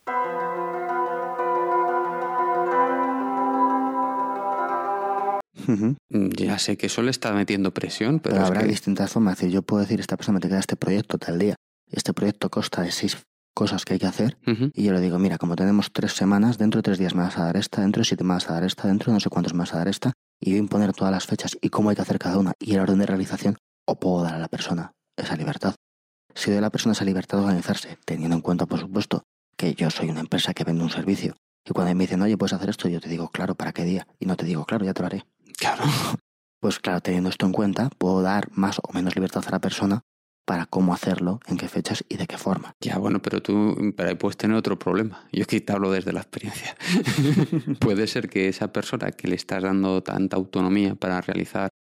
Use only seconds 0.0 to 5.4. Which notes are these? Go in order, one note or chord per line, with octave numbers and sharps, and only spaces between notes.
B3 C5 E5
F3
F3
F4
F4
B3
F3
B3
F4 B4 D5
F3
F4
B3
F3
B3
F4
F3
C5
C4 B4 D5
C4
C4
G3
C4
E4
C4
C4
G3
G3
G3
C4
F4
G3 G4
G3
G3
G3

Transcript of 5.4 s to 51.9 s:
Ujú. Ya sé que eso le está metiendo presión, pero, Pero es habrá que- distintas formas. Yo puedo decir, esta persona me queda este proyecto tal día. Este proyecto consta de seis cosas que hay que hacer. Y yo le digo, mira, como tenemos tres semanas, dentro de tres días me vas a dar esta, dentro de siete me vas a dar esta, dentro de no sé cuántos me vas a dar esta. Y yo imponer todas las fechas y cómo hay que hacer cada una y el orden de realización, o puedo dar a la persona esa libertad. Si doy a la persona esa libertad de organizarse, teniendo en cuenta, por supuesto, que yo soy una empresa que vende un servicio. Y cuando me dicen, oye, puedes hacer esto, yo te digo, claro, ¿para qué día? Y no te digo, claro, ya te lo haré. Claro. Pues claro, teniendo esto en cuenta, puedo dar más o menos libertad a la persona para cómo hacerlo, en qué fechas y de qué forma. Ya, bueno, pero tú pero ahí puedes tener otro problema. Yo aquí te hablo desde la experiencia. Puede ser que esa persona que le estás dando tanta autonomía para realizar